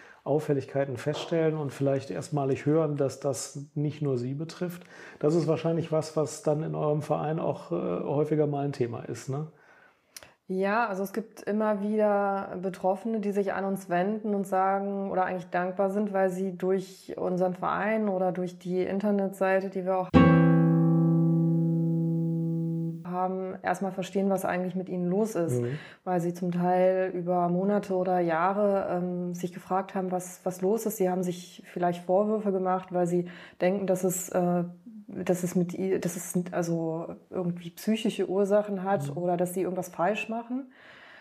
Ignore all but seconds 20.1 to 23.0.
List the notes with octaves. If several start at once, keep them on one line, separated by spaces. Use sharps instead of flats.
E3 C4 C#5